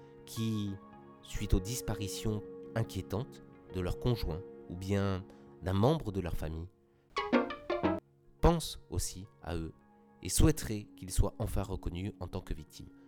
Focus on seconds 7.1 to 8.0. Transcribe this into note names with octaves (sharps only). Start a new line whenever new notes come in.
G#4 B5 C#6
B3 C#4 D4 F4 A#4 C5
D5
F4 D5
F#2 G#3 D#4 E4